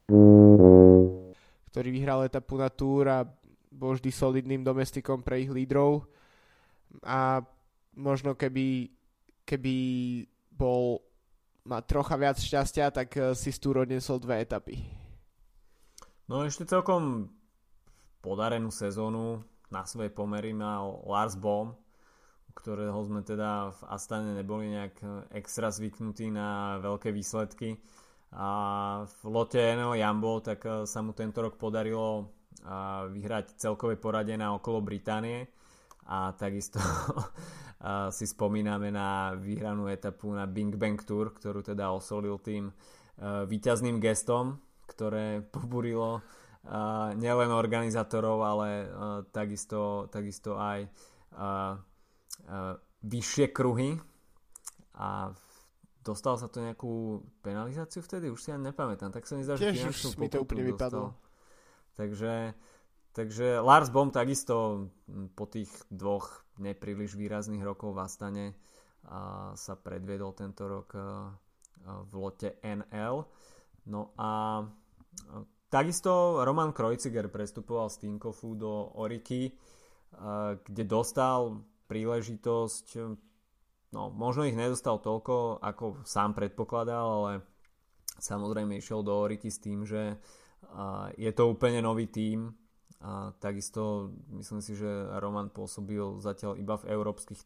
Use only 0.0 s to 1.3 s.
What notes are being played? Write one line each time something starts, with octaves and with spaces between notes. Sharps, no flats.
G#2
F#2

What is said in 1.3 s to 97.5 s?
ktorý vyhral etapu na Tour a bol vždy solidným domestikom pre ich lídrov a možno keby, keby bol má trocha viac šťastia, tak eh, si z Tour odnesol dve etapy. No ešte celkom podarenú sezónu na svoje pomery mal Lars Bohm, ktorého sme teda v Astane neboli nejak eh, extra zvyknutí na veľké výsledky. A v lote NL Jambo tak eh, sa mu tento rok podarilo vyhrať celkové poradie na okolo Británie a takisto si spomíname na vyhranú etapu na Bing Bang Tour, ktorú teda osolil tým výťazným gestom, ktoré poburilo nielen organizátorov, ale takisto, takisto aj vyššie kruhy a dostal sa to nejakú penalizáciu vtedy? Už si ani nepamätám. Tak sa mi zdá, že už mi to úplne vypadlo. Takže, takže Lars Bom takisto po tých dvoch nepríliš výrazných rokov v Astane sa predviedol tento rok v lote NL. No a takisto Roman Kreuziger prestupoval z Tinkofu do Oriky, kde dostal príležitosť no možno ich nedostal toľko, ako sám predpokladal, ale samozrejme išiel do Oriky s tým, že je to úplne nový tím a takisto myslím si, že Roman pôsobil zatiaľ iba v európskych